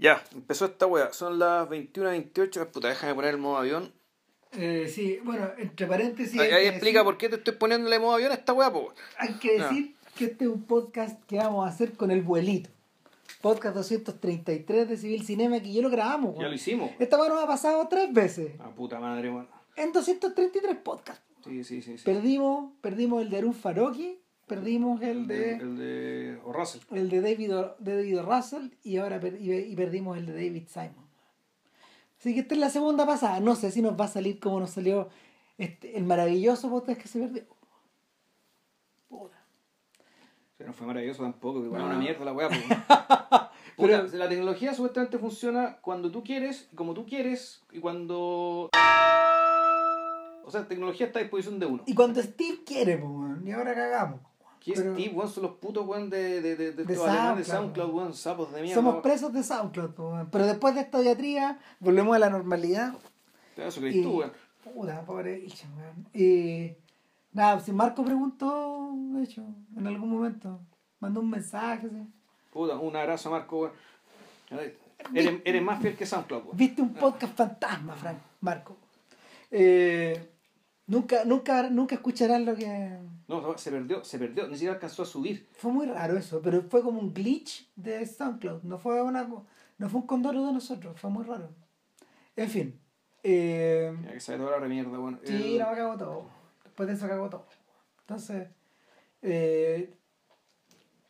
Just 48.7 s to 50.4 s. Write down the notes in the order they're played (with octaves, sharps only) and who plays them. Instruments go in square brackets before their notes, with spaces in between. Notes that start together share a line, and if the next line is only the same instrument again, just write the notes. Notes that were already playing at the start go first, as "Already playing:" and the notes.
[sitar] E4 [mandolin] A#5 [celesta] D6 G#6 D7 [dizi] E6